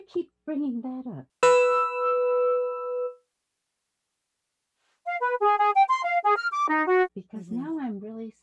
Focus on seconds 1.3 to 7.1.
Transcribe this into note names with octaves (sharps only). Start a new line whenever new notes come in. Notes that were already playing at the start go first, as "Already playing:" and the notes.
B4 E6
F5
B4
G#4
G#4
G5
C6
F5
G#4
F6
D6
D#4
F#4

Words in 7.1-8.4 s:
because mm-hmm. now I'm really